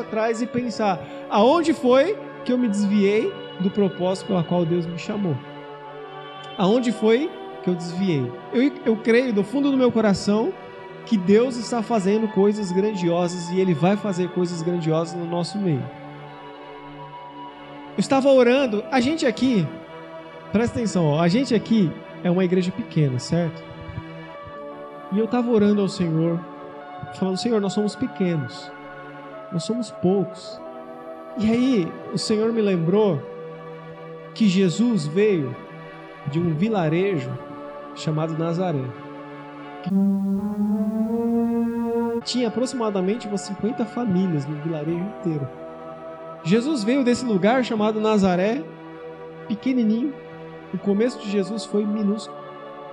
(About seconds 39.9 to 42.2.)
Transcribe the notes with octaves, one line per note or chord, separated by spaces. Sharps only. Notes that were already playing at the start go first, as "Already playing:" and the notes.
Already playing: G3
G#3
A3
A#3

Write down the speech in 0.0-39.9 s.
atrás e pensar: aonde foi que eu me desviei do propósito pelo qual Deus me chamou? Aonde foi que eu desviei? Eu, eu creio do fundo do meu coração que Deus está fazendo coisas grandiosas e Ele vai fazer coisas grandiosas no nosso meio. Eu estava orando, a gente aqui, presta atenção, ó, a gente aqui é uma igreja pequena, certo? E eu estava orando ao Senhor, falando: Senhor, nós somos pequenos, nós somos poucos. E aí o Senhor me lembrou que Jesus veio de um vilarejo chamado Nazaré que